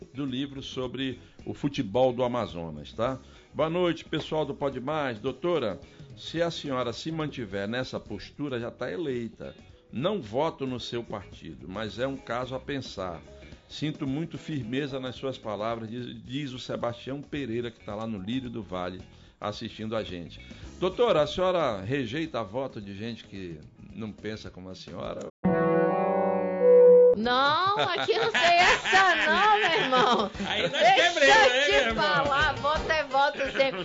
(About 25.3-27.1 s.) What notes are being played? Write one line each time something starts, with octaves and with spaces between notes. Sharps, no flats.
E3 F#3
G2
B4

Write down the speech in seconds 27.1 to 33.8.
Não, aqui não sei essa não, meu irmão. Aí nós Deixa quebramos, né, eu te irmão? falar, voto é voto sempre.